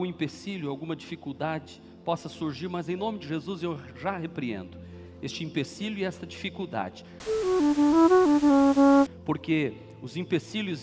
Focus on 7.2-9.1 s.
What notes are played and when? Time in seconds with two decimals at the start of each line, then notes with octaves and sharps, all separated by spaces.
7.26 A4
7.43 F#4
7.60 D4
7.76 D4
7.93 E4
8.09 F#4
8.26 D4
8.41 D4
8.50 C#4
8.75 C#4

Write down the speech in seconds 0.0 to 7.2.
empecilho, alguma dificuldade possa surgir, mas em nome de Jesus eu já repreendo este empecilho e esta dificuldade,